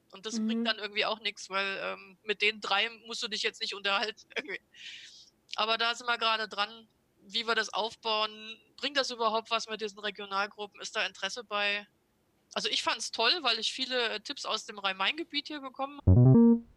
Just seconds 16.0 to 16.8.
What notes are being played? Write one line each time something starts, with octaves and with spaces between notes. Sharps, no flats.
F#2
B2
C3
A#3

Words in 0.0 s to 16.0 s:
Und das mhm. bringt dann irgendwie auch nichts, weil ähm, mit den drei musst du dich jetzt nicht unterhalten. Aber da sind wir gerade dran, wie wir das aufbauen. Bringt das überhaupt was mit diesen Regionalgruppen? Ist da Interesse bei? Also ich fand es toll, weil ich viele äh, Tipps aus dem Rhein-Main-Gebiet hier bekommen